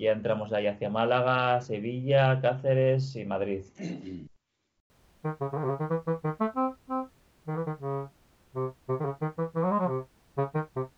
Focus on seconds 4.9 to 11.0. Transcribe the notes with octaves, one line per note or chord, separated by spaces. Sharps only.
D#3
C#3
C#3
D#3
C3
C#3
D#3
E3
E3
D#3
A3
C4
C4
D#3
E3
D#3
C#3
C3
C3
D#3
C#3
D#3
E3
E3
F#3
G#3
F#3
C3
C#3
D#3
C3